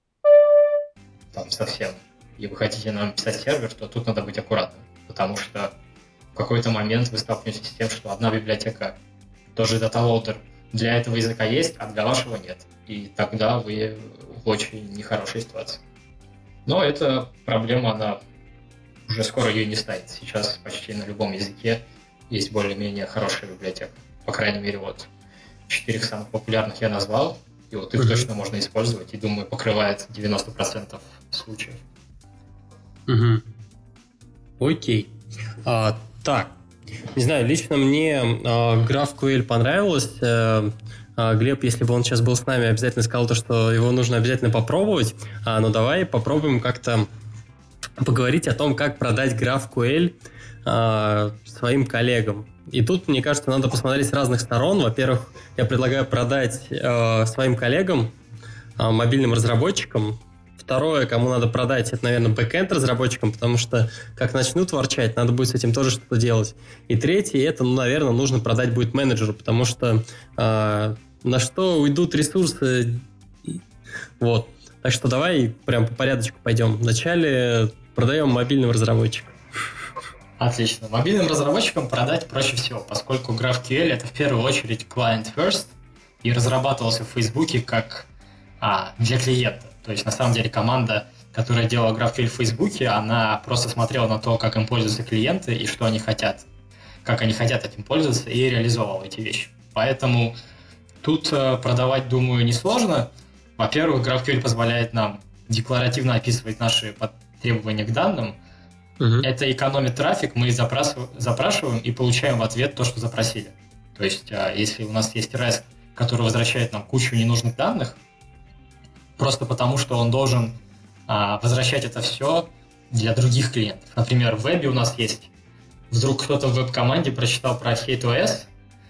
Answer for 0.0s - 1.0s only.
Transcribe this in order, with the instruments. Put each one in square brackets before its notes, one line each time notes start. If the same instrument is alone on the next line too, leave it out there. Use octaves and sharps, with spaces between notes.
[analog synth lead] D5